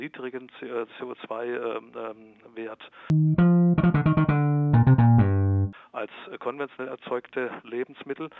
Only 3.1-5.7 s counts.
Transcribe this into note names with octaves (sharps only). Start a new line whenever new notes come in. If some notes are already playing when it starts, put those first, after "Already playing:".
Already playing: D#3
F3
D#3
F3
D3
D#3
D#3
D3
A#2
C3
A#2
G2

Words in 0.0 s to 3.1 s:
niedrigen CO2-Wert